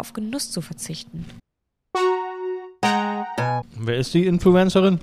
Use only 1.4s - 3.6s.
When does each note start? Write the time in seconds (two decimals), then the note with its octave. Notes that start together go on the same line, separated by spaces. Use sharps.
1.95 F#4 A#5
2.83 G#3 F#5 G5 A#5
3.38 B2 G#5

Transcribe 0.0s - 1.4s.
auf Genuss zu verzichten.